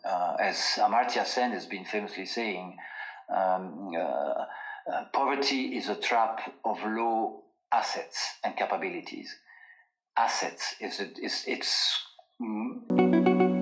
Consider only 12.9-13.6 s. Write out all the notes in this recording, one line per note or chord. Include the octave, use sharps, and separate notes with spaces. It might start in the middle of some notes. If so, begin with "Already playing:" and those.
Already playing: F#3 B3 D4
F#4
E4
F#4
F#4